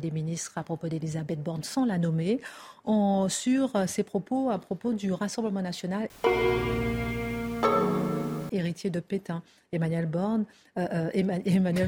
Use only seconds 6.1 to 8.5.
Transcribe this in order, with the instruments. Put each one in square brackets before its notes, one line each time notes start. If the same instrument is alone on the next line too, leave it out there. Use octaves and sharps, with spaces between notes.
[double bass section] A#1 D#2 C3 [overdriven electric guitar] A#3 [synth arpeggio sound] F#4 A#4 [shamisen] B5
[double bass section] D#3 F#3 B3 [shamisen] G#4 A4 C#5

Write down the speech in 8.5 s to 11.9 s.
héritier de Pétain. Emmanuel, euh, Emmanuel